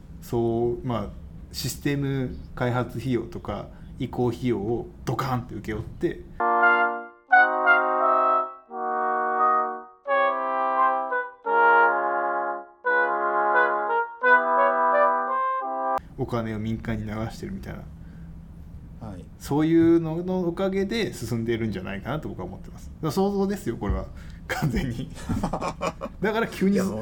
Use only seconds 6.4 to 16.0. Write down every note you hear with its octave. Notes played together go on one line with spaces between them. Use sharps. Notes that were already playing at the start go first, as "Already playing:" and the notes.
Already playing: A#3 D4 F4
F5
C4 D#4 F#4 F#5
F5
E5
A#3 D#4 F#4
D#5
C4 E4 G4 C#5
C5
B4
G#3 C#4 F4 A#4
G#3 C#4 F4 B4
B4
A#4
B3 E4 G4 B4
C#5
D5
C5
C4 E4 G4